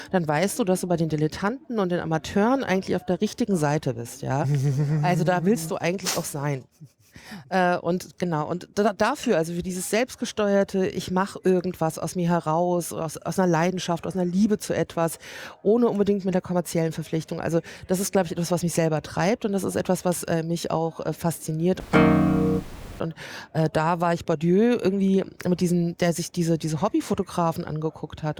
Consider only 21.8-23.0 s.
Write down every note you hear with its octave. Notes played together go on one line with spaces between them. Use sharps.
F#2 D#3 A#3